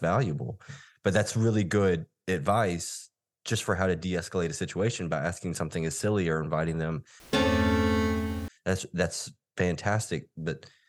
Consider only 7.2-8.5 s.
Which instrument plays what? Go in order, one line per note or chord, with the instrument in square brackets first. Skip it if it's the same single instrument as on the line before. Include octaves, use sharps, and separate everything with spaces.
[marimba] E2 G2 [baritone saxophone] A3 [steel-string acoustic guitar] C4 [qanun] C#4 A5 D6